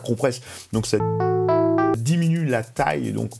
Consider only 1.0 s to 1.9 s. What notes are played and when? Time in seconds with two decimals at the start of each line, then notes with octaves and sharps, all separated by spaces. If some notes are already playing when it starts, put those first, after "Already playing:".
Already playing: A2 E3 A4
1.20 F#4
1.49 E4
1.78 G4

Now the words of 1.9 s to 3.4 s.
diminue la taille, donc